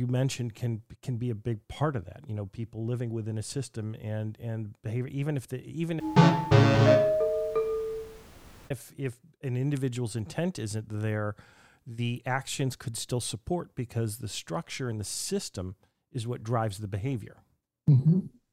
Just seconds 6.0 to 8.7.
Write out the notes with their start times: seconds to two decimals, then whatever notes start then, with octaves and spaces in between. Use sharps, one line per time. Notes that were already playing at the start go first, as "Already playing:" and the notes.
Already playing: D#4
6.16 C#3 E3 A5
6.51 A2 C#3 G#4
6.86 D#5
7.20 A4
7.56 A4